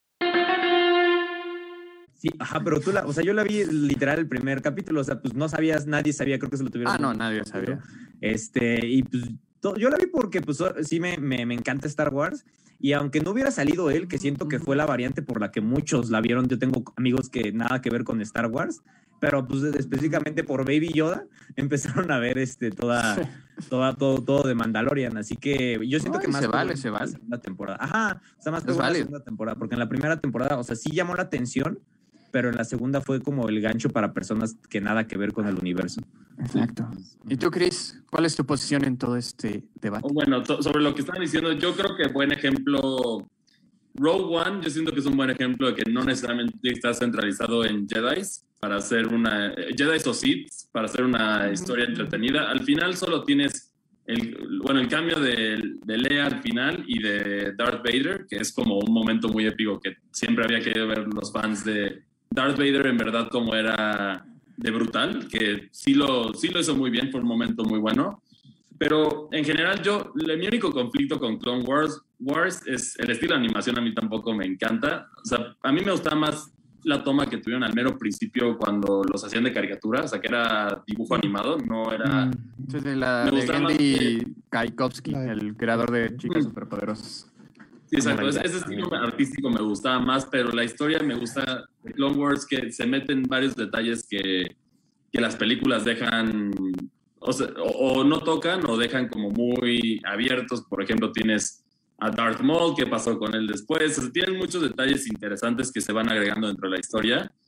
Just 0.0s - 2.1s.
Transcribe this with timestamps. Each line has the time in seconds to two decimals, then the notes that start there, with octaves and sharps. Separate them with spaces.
0.22 F4
0.35 F4
0.49 F#4
0.63 F4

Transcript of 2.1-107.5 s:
Sí, ajá, pero tú la, o sea, yo la vi literal el primer capítulo, o sea, pues no sabías, nadie sabía, creo que se lo tuvieron. Ah, no, nadie sabía. Este, y pues to- yo la vi porque pues sí me, me, me encanta Star Wars y aunque no hubiera salido él, que siento que fue la variante por la que muchos la vieron, yo tengo amigos que nada que ver con Star Wars, pero pues específicamente por Baby Yoda empezaron a ver este toda, toda todo, todo de Mandalorian, así que yo siento Ay, que más se vale, se la vale. segunda temporada. Ajá, o sea, más en la segunda temporada, porque en la primera temporada, o sea, sí llamó la atención, pero en la segunda fue como el gancho para personas que nada que ver con el universo. Exacto. ¿Y tú, Chris? ¿Cuál es tu posición en todo este debate? Bueno, to- sobre lo que estaban diciendo, yo creo que buen ejemplo. Rogue One, yo siento que es un buen ejemplo de que no necesariamente está centralizado en Jedi para hacer una. Jedi o Sith para hacer una historia entretenida. Al final solo tienes el, bueno, el cambio de, de Leia al final y de Darth Vader, que es como un momento muy épico que siempre había querido ver los fans de Darth Vader en verdad como era de brutal, que sí lo, sí lo hizo muy bien, fue un momento muy bueno. Pero en general yo, mi único conflicto con Clone Wars, Wars es el estilo de animación a mí tampoco me encanta. O sea, a mí me gustaba más la toma que tuvieron al mero principio cuando los hacían de caricatura, o sea, que era dibujo animado, no era... Esa es de la Me de que- La- el creador de Chicas Mm. Superpoderosas. Sí, exacto. Ese, estilo artístico me gustaba más, pero la historia me gusta Clone Wars que se meten varios detalles que, que las películas dejan, o, sea, o- o no tocan o dejan como muy abiertos. Por ejemplo, tienes a Darth Maul, qué pasó con él después. O tienen muchos detalles interesantes que se van agregando dentro de la historia